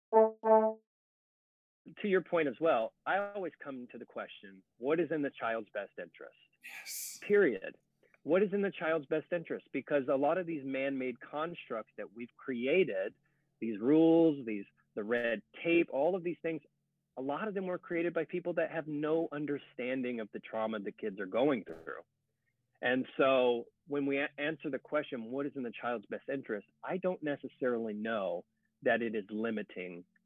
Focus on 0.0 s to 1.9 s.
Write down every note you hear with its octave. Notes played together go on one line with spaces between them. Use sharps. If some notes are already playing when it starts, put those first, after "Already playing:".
A3
A3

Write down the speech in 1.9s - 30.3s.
to your point as well, I always come to the question: What is in the child's best interest? Yes. Period. What is in the child's best interest? Because a lot of these man-made constructs that we've created, these rules, these the red tape, all of these things, a lot of them were created by people that have no understanding of the trauma the kids are going through. And so when we answer the question, what is in the child's best interest, I don't necessarily know that it is limiting